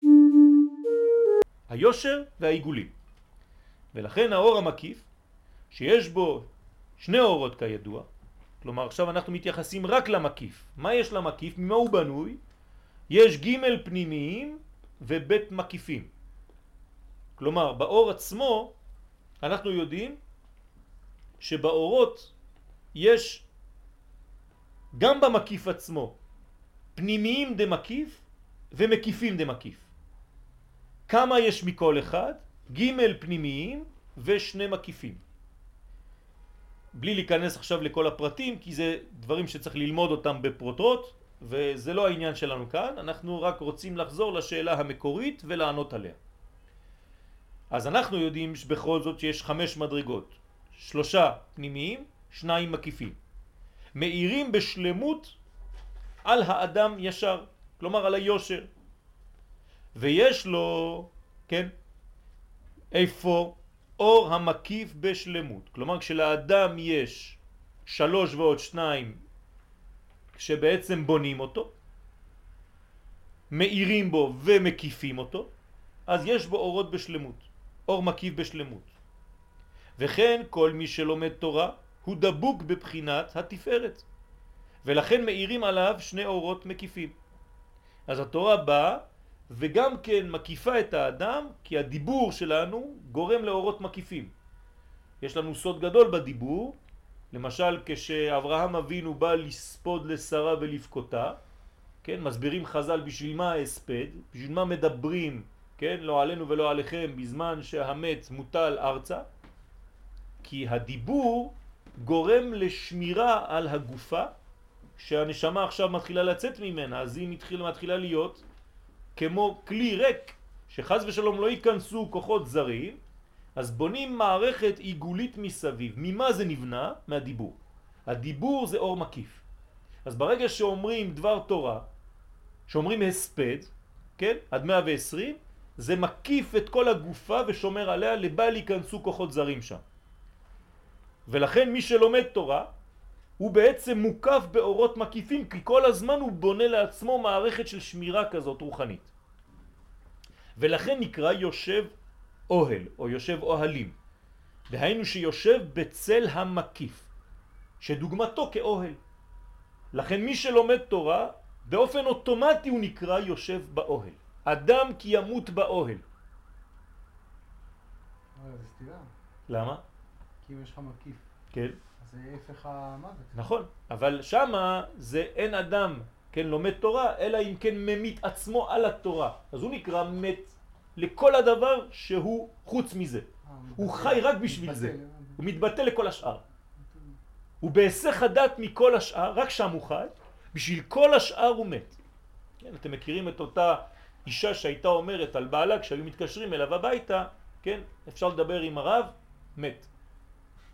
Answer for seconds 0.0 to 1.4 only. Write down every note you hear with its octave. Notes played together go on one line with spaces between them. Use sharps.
D4
D4
A#4
G#4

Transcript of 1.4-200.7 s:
היושר והעיגולים. ולכן האור המקיף, שיש בו שני אורות כידוע, כלומר עכשיו אנחנו מתייחסים רק למקיף. מה יש למקיף? ממה הוא בנוי? יש ג' פנימיים ובית מקיפים. כלומר, באור עצמו אנחנו יודעים שבאורות יש גם במקיף עצמו פנימיים דמקיף ומקיפים דמקיף. כמה יש מכל אחד? ג' פנימיים ושני מקיפים. בלי להיכנס עכשיו לכל הפרטים, כי זה דברים שצריך ללמוד אותם בפרוטות, וזה לא העניין שלנו כאן, אנחנו רק רוצים לחזור לשאלה המקורית ולענות עליה. אז אנחנו יודעים בכל זאת שיש חמש מדרגות, שלושה פנימיים, שניים מקיפים. מאירים בשלמות על האדם ישר, כלומר על היושר. ויש לו, כן, איפה אור המקיף בשלמות. כלומר כשלאדם יש שלוש ועוד שניים שבעצם בונים אותו, מאירים בו ומקיפים אותו, אז יש בו אורות בשלמות, אור מקיף בשלמות. וכן כל מי שלומד תורה הוא דבוק בבחינת התפארת, ולכן מאירים עליו שני אורות מקיפים. אז התורה באה וגם כן מקיפה את האדם, כי הדיבור שלנו גורם לאורות מקיפים. יש לנו סוד גדול בדיבור, למשל כשאברהם אבינו בא לספוד לשרה ולבכותה, כן, מסבירים חז"ל בשביל מה ההספד, בשביל מה מדברים, כן, לא עלינו ולא עליכם, בזמן שהמת מוטל ארצה, כי הדיבור גורם לשמירה על הגופה, שהנשמה עכשיו מתחילה לצאת ממנה, אז היא מתחילה, מתחילה להיות כמו כלי ריק, שחז ושלום לא ייכנסו כוחות זרים, אז בונים מערכת עיגולית מסביב. ממה זה נבנה? מהדיבור. הדיבור זה אור מקיף. אז ברגע שאומרים דבר תורה, שאומרים הספד, כן, עד 120, זה מקיף את כל הגופה ושומר עליה לבל ייכנסו כוחות זרים שם. ולכן מי שלומד תורה הוא בעצם מוקף באורות מקיפים כי כל הזמן הוא בונה לעצמו מערכת של שמירה כזאת רוחנית. ולכן נקרא יושב אוהל או יושב אוהלים. דהיינו שיושב בצל המקיף, שדוגמתו כאוהל. לכן מי שלומד תורה באופן אוטומטי הוא נקרא יושב באוהל. אדם כי ימות באוהל. זה סתירה. למה? כי אם יש לך מקיף, כן. זה הפך המוות. נכון, אבל שמה זה אין אדם, כן, לומד תורה, אלא אם כן ממית עצמו על התורה. אז הוא נקרא מת לכל הדבר שהוא חוץ מזה. אה, הוא. חי רק בשביל זה. הוא מתבטא לכל השאר. הוא בהיסח הדעת מכל השאר, רק שם הוא חי, בשביל כל השאר הוא מת. כן, אתם מכירים את אותה אישה שהייתה אומרת על בעלה כשהיו מתקשרים אליו הביתה, כן, אפשר לדבר עם הרב, מת.